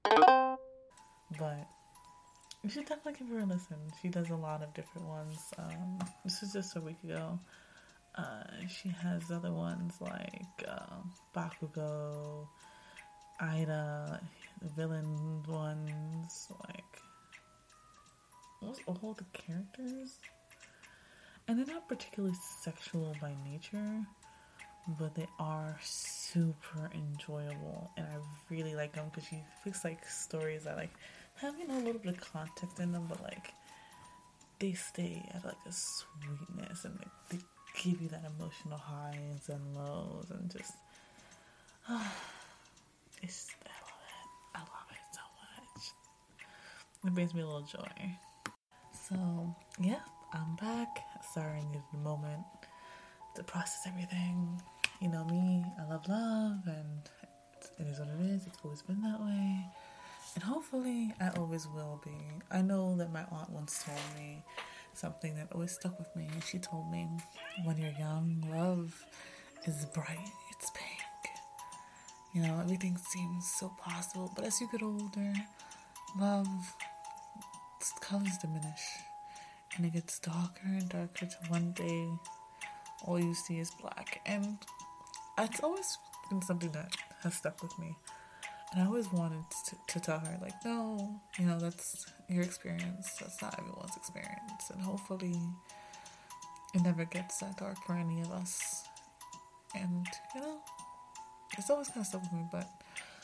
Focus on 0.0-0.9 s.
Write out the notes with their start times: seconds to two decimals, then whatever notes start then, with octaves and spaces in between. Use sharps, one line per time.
0.05 G#3
0.11 A3
0.16 D#3
0.22 F#4
0.28 C4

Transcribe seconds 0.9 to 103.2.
but you should definitely give her a listen. She does a lot of different ones. Um, this was just a week ago. Uh, she has other ones like uh, Bakugo, Iida, the villain ones, like almost all the characters. And they're not particularly sexual by nature, but they are super enjoyable. And I really like them because she picks like stories that like have you know a little bit of context in them, but like they stay at like a sweetness and like, they give you that emotional highs and lows and just it's I love it. I love it so much. It brings me a little joy. So yeah, I'm back. Sorry I needed a moment to process everything. You know me, I love love and it is what it is. It's always been that way. And hopefully I always will be. I know that my aunt once told me something that always stuck with me. She told me, when you're young, love is bright, it's pink. You know, everything seems so possible, but as you get older, love colors diminish and it gets darker and darker till one day all you see is black. And it's always been something that has stuck with me. And I always wanted to, to tell her, like, no, you know, that's your experience. That's not everyone's experience. And hopefully it never gets that dark for any of us. And, you know, it's always kind of stuck with me, but